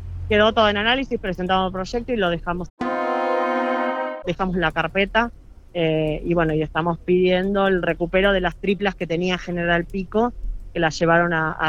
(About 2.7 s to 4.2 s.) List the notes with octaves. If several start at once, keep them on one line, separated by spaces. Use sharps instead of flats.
B3 C4 D#4 F4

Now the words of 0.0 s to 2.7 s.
Quedó todo en análisis, presentamos el proyecto y lo dejamos,